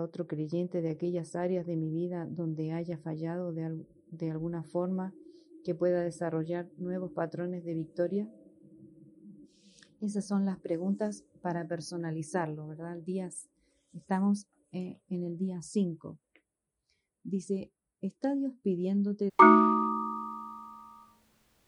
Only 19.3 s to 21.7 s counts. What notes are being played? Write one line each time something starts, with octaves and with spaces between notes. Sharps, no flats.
A3 D#4 F#4 A#5 D6 D#6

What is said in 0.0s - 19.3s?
otro creyente de aquellas áreas de mi vida donde haya fallado de, de alguna forma que pueda desarrollar nuevos patrones de victoria? Esas son las preguntas para personalizarlo, ¿verdad? Días, estamos eh, en el día 5. Dice, ¿está Dios pidiéndote